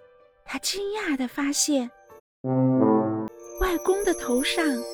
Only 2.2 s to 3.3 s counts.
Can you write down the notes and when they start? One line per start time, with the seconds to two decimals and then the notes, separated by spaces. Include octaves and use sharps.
2.44 C3
2.77 A2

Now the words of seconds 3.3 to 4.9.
外公的头上